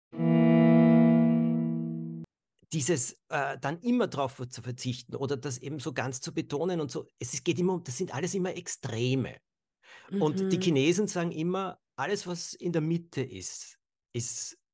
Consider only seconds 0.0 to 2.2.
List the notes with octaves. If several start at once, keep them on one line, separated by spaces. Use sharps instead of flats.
E3 A#3